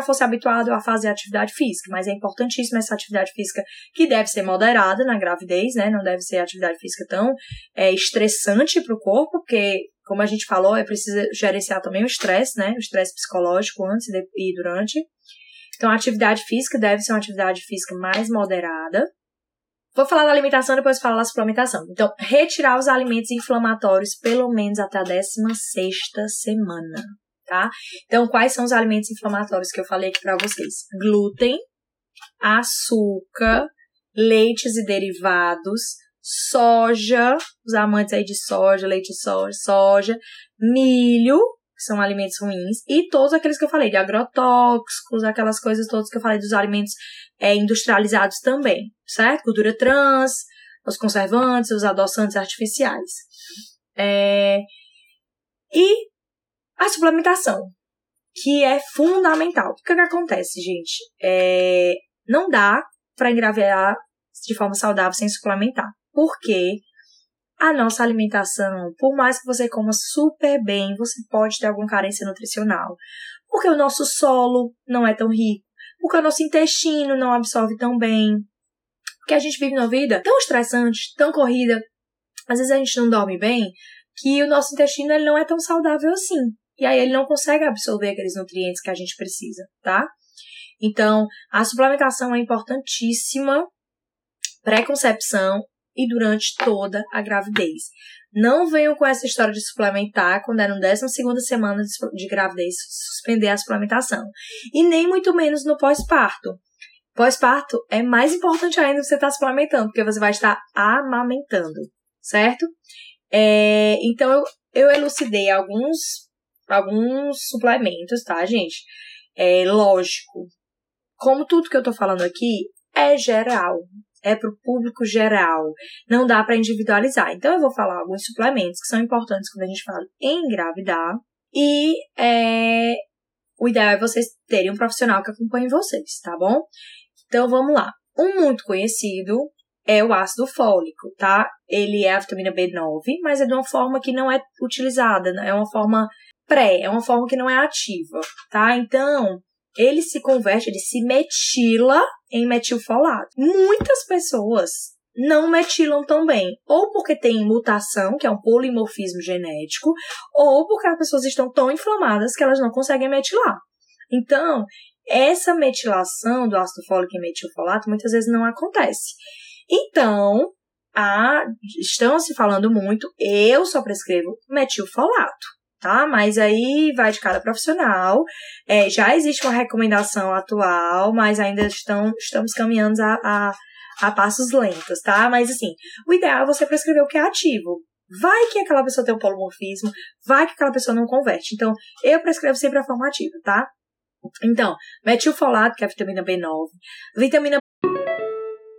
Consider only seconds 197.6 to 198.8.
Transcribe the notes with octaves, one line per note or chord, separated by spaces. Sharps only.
F#4
C#5
E5
A4